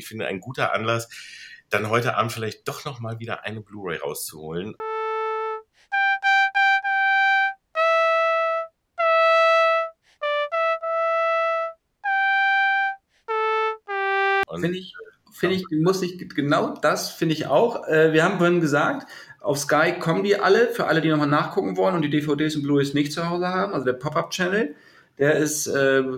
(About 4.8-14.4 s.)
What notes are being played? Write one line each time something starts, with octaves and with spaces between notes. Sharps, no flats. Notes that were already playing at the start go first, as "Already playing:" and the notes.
Already playing: A4
G5
G5
G5
G5
E5
E5
D5
E5
E5
G5
A4
G4